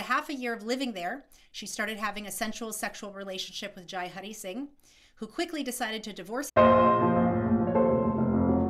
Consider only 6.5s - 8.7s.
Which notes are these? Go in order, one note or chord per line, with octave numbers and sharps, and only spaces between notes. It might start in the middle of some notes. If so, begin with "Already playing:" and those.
A#1 C5 D#5
A#1
A#1
F3
A#1
A2
A#1
F3
C#5
D#2 A4 C5
F1
F1
F1
F2
F#3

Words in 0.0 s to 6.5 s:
a half a year of living there, she started having a sensual sexual relationship with Jai Hari Singh, who quickly decided to divorce